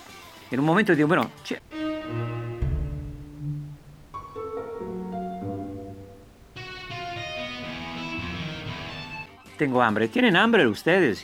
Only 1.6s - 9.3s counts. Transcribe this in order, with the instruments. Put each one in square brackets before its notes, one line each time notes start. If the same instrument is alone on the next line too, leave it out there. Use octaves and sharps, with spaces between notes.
[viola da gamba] D#4
A#2
[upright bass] D3
[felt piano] C#6
A4
A#4
F#3
F5
G2
[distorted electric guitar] F#4
F4
D#5
B3
E2
E4
F2
D#3
E2
A5